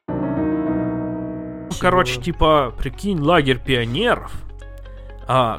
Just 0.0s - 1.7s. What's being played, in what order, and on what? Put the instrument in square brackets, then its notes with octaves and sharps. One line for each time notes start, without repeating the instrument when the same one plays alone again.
[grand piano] C2 C3 D#3 F#3 D4
C#4
D#2 D#3 F#3 D#4
E4
C2 B2 F#3 D#4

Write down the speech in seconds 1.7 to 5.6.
себе. короче, типа, прикинь, лагерь пионеров, а,